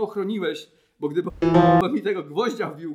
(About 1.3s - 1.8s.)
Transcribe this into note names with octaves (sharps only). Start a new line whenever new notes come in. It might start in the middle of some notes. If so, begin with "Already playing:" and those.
E3
F3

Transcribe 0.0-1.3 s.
ochroniłeś, bo gdyby